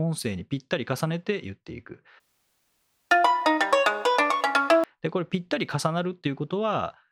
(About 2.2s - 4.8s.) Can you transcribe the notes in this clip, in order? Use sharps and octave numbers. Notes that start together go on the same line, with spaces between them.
F4
B5
D#4
G3
C#5
G#3
B4
D4
C#6
C#4
C#4
E4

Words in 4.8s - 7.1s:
で、これぴったり重なるっていうことは、